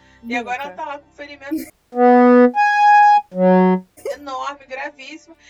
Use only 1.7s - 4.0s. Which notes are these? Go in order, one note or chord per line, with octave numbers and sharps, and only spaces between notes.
B3
G#5
F#3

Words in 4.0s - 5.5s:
enorme, gravíssimo.